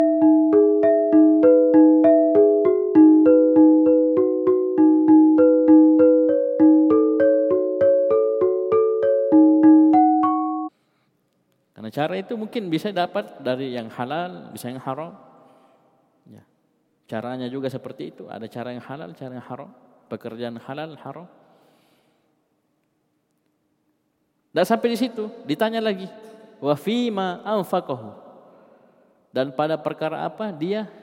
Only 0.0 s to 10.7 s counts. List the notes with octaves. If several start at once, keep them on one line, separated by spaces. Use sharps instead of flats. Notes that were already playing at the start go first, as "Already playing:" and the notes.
Already playing: D#4 E5
D#4
G#4
E5
D#4
B4
D#4
E5
G#4
F#4
D#4
B4
D#4
B4
F#4
F#4
D#4
D#4
B4
D#4
B4
C#5
D#4
A4
C#5
F#4
C#5
A4
F#4
A4
C#5
D#4
D#4
F#5
C#6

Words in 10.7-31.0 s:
Karena cara itu mungkin bisa dapat dari yang halal, bisa yang haram. Ya. Caranya juga seperti itu. Ada cara yang halal, cara yang haram. Pekerjaan halal, haram. Dan sampai di situ ditanya lagi, wa fima anfaqahu. Dan pada perkara apa dia